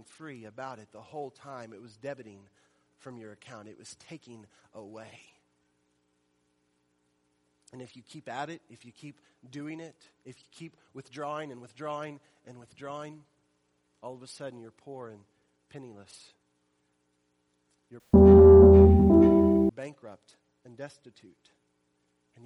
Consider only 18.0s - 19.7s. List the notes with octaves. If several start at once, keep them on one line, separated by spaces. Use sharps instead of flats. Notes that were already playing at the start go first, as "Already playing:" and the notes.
E2 G3
G3
G3
G3
E2
E4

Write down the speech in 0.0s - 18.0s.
free about it the whole time. It was debiting from your account, it was taking away. And if you keep at it, if you keep doing it, if you keep withdrawing and withdrawing and withdrawing, all of a sudden you're poor and penniless. You're